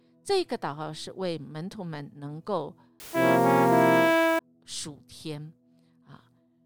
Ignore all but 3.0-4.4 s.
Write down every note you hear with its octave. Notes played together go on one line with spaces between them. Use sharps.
C3 F3 A#3 C#4 E4
C#4
E4